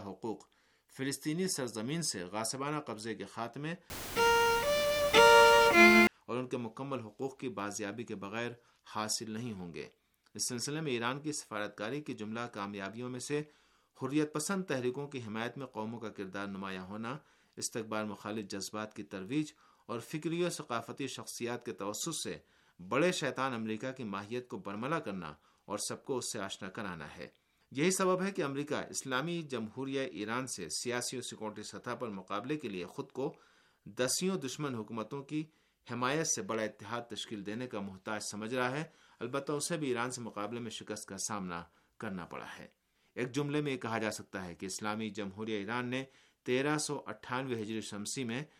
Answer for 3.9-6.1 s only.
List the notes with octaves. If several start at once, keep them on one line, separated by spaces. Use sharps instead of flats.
A#4
D5
A#4 D5
A3 F4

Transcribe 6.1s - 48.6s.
اور ان کے مکمل حقوق کی بازیابی کے بغیر حاصل نہیں ہوں گے۔ اس سلسلے میں ایران کی سفارتکاری کی جملہ کامیابیوں میں سے حریت پسند تحریکوں کی حمایت میں قوموں کا کردار نمایاں ہونا، استقبال مخالف جذبات کی ترویج اور فکری و ثقافتی شخصیات کے توسط سے بڑے شیطان امریکہ کی ماہیت کو برملا کرنا اور سب کو اس سے آشنا کرانا ہے۔ یہی سبب ہے کہ امریکہ اسلامی جمہوریہ ایران سے سیاسی اور سیکورٹی سطح پر مقابلے کے لیے خود کو دسیوں دشمن حکومتوں کی حمایت سے بڑا اتحاد تشکیل دینے کا محتاج سمجھ رہا ہے۔ البتہ اسے بھی ایران سے مقابلے میں شکست کا سامنا کرنا پڑا ہے۔ ایک جملے میں یہ کہا جا سکتا ہے کہ اسلامی جمہوریہ ایران نے تیرہ سو اٹھانوے ہجری شمسی میں